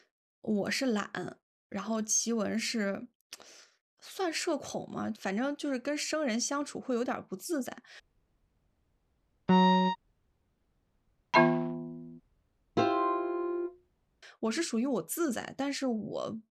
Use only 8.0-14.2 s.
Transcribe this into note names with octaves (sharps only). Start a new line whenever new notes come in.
F#3 A#5
E3 B3 F4 E5 A5 B5
E4 F4 G4 C5